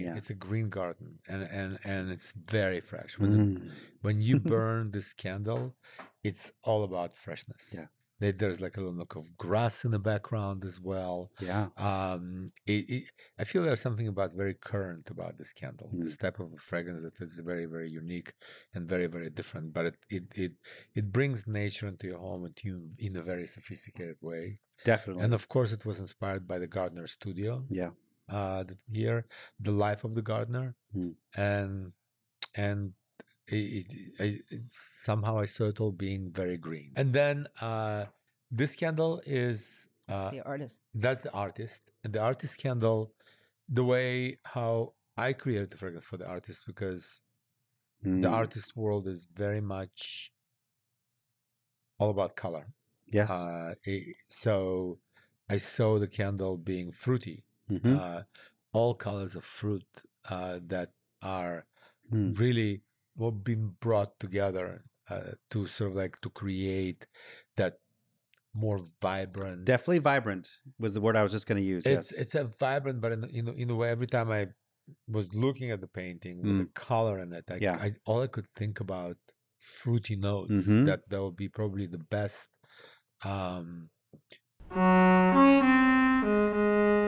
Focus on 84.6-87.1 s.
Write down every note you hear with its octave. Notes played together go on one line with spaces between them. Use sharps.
F#3
C#4
C4
G#3
G#3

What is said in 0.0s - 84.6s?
Yeah. It's a green garden, and and and it's very fresh. When the, Mm. when you burn this candle, it's all about freshness. Yeah. There- There's like a little nook of grass in the background as well. Yeah. Um, it, it, I feel there's something about very current about this candle. Mm. This type of fragrance that is very, very unique and very, very different. But it it it, it brings nature into your home and you in a very sophisticated way. Definitely. And of course, it was inspired by the Gardener Studio. yeah. Uh, the- here, the life of the gardener, Mm. and and it, it, it, somehow I saw it all being very green. And then uh, this candle is uh, the artist. that's the artist, and the artist candle, the way how I created the fragrance for the artist because the Mm. artist world is very much all about color. Yes. Uh, it- so I saw the candle being fruity, Mhm. uh, all colors of fruit uh, that are Mm. really well being brought together uh, to sort of like to create that more vibrant. Definitely vibrant was the word I was just going to use. it's yes. it's a vibrant, but in in, in a way, every time I was looking at the painting with the color in it, I, Mm. Yeah. I all I could think about fruity notes Mhm. that that would be probably the best um,